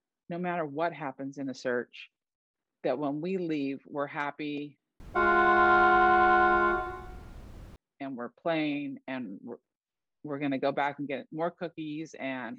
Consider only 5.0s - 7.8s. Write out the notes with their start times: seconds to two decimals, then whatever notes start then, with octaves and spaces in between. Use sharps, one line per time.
5.15 G#3 F4 F#4 F5 F#5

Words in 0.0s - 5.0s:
no matter what happens in a search that when we leave we're happy